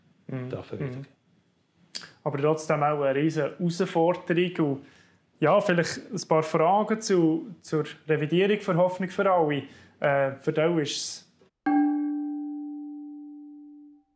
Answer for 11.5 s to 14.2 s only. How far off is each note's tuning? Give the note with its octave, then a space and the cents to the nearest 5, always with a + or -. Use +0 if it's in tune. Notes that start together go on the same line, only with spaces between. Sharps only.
D4 +0 G5 -5